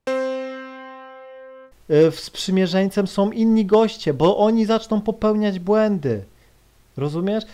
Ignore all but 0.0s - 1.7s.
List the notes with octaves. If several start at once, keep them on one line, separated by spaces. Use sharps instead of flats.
C4 C5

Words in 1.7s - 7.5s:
e, sprzymierzeńcem są inni goście, bo oni zaczną popełniać błędy. Rozumiesz?